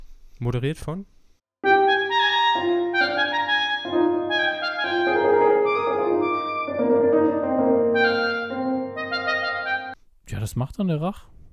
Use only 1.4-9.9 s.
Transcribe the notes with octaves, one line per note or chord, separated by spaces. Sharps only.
G4 G5
G#5
A#5
G#5
A#5
F4
G5
D4 F5
G#5
A#5
G#5
F4
D#4
G#5
G5
F5
G#5
F4 G5
G#4
A#4
G#4
A#4
G#4
D6
A#4 D#6
G#4
F4
D#4
D6
D4
A#3
A#3
D4
D#4
D4
C4
A#3
G5
F5
C4
D#5
F5
D#5
F5
G5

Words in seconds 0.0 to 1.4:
Moderiert von?